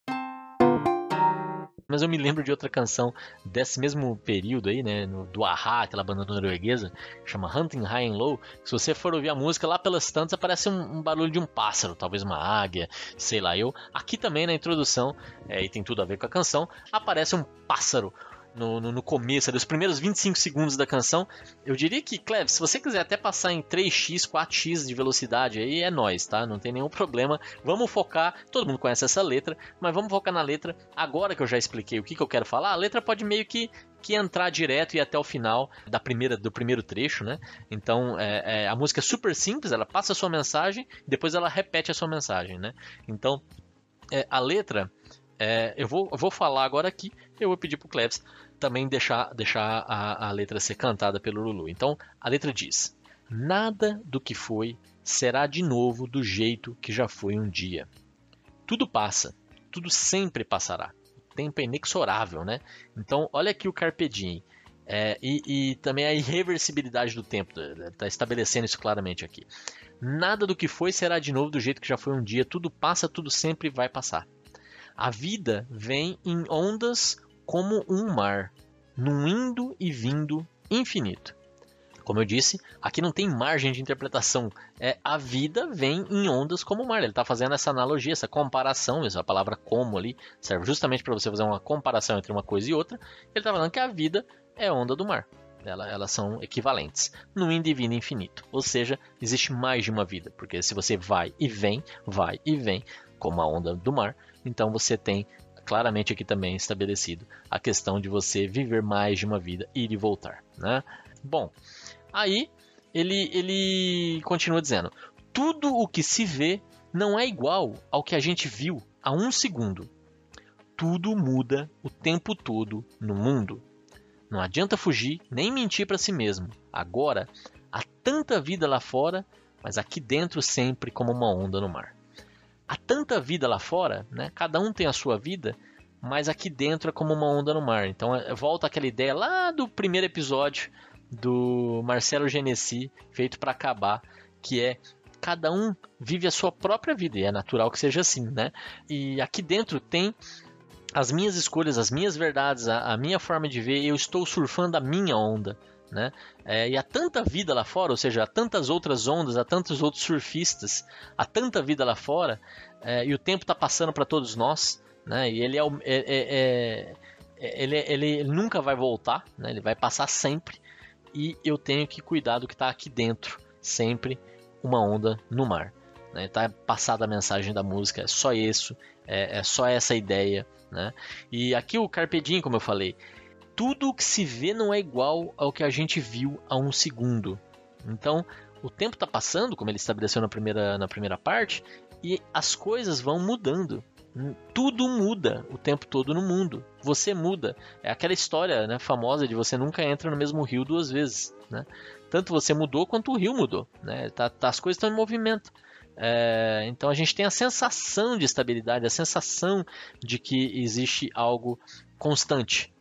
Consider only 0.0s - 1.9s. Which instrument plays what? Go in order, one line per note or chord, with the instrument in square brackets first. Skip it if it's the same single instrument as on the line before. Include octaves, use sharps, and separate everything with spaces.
[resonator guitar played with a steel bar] C4 A5
[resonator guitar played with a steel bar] A#2 D3 [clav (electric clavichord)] B3 F4
[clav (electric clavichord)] F4 [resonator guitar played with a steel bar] G5
[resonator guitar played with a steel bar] D#3 F#3 G3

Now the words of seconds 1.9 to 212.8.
menos eu me lembro de outra canção desse mesmo período aí, né? No, do Ahá, aquela banda norueguesa, chama Hunting High and Low. Se você for ouvir a música, lá pelas tantas aparece um, um barulho de um pássaro, talvez uma águia, sei lá. Eu aqui também na introdução, é, e tem tudo a ver com a canção, aparece um pássaro no, no, no começo, dos primeiros 25 segundos da canção. Eu diria que, Cleve, se você quiser até passar em 3x, 4x de velocidade aí, é nós, tá? Não tem nenhum problema. Vamos focar, todo mundo conhece essa letra, mas vamos focar na letra. Agora que eu já expliquei o que, que eu quero falar, a letra pode meio que que entrar direto e até o final da primeira, do primeiro trecho, né? Então é, é, a música é super simples, ela passa a sua mensagem, depois ela repete a sua mensagem, né? Então é, a letra é, eu, vou, eu vou falar agora aqui, eu vou pedir pro Cleves também deixar, deixar a, a letra ser cantada pelo Lulu. Então, a letra diz: Nada do que foi será de novo do jeito que já foi um dia. Tudo passa, tudo sempre passará. O tempo é inexorável, né? Então, olha aqui o Carpe Diem. É, e, e, também a irreversibilidade do tempo, está estabelecendo isso claramente aqui. Nada do que foi será de novo do jeito que já foi um dia, tudo passa, tudo sempre vai passar. A vida vem em ondas como um mar, num indo e vindo infinito. Como eu disse, aqui não tem margem de interpretação. É a vida vem em ondas como o mar. Ele está fazendo essa analogia, essa comparação, essa palavra como ali serve justamente para você fazer uma comparação entre uma coisa e outra. Ele está falando que a vida é onda do mar. Ela, elas são equivalentes no indo e vindo infinito. Ou seja, existe mais de uma vida, porque se você vai e vem, vai e vem, como a onda do mar, então você tem claramente aqui também estabelecido a questão de você viver mais de uma vida, ir e voltar. Né? Bom, aí ele, ele continua dizendo: tudo o que se vê não é igual ao que a gente viu há um segundo. Tudo muda o tempo todo no mundo. Não adianta fugir nem mentir para si mesmo. Agora, há tanta vida lá fora, mas aqui dentro sempre como uma onda no mar há tanta vida lá fora, né? Cada um tem a sua vida, mas aqui dentro é como uma onda no mar. Então é, volta aquela ideia lá do primeiro episódio do Marcelo Genesi, feito para acabar, que é cada um vive a sua própria vida e é natural que seja assim, né? E aqui dentro tem as minhas escolhas, as minhas verdades, a, a minha forma de ver. Eu estou surfando a minha onda. Né? É, e há tanta vida lá fora, ou seja, há tantas outras ondas, há tantos outros surfistas, há tanta vida lá fora, é, e o tempo está passando para todos nós, né? E ele é, é, é, é ele, ele, ele, nunca vai voltar, né? Ele vai passar sempre, e eu tenho que cuidar do que está aqui dentro, sempre uma onda no mar. Né? Tá passada a mensagem da música, é só isso, é, é só essa ideia, né? E aqui o Carpe Diem, como eu falei, tudo o que se vê não é igual ao que a gente viu há um segundo. Então, o tempo está passando, como ele estabeleceu na primeira, na primeira parte, e as coisas vão mudando. Tudo muda o tempo todo no mundo. Você muda. É aquela história né, famosa de você nunca entra no mesmo rio duas vezes. Né? Tanto você mudou quanto o rio mudou. Né? Tá, tá, as coisas estão em movimento. É, então a gente tem a sensação de estabilidade, a sensação de que existe algo constante,